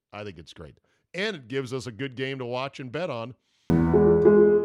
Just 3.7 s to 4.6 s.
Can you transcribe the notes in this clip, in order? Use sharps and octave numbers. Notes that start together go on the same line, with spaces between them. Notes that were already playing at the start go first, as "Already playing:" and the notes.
Already playing: E2 B3
G#3
G#3